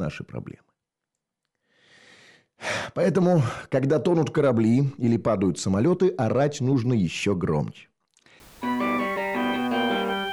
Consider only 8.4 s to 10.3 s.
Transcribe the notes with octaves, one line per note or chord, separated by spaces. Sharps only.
B2 B5
G3 D6
G3 C#6
G3 A#5
B2 G5
B2
A#3 G5
G3
G5